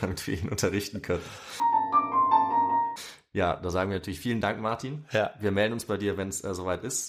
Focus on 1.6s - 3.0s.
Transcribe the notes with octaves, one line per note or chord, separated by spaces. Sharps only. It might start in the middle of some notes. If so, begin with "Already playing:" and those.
Already playing: A#5
A5
D6
C6
A5
A#5
A#5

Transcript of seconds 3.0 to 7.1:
Ja, da sagen wir natürlich vielen Dank, Martin. Ja. Wir melden uns bei dir, wenn es äh, soweit ist.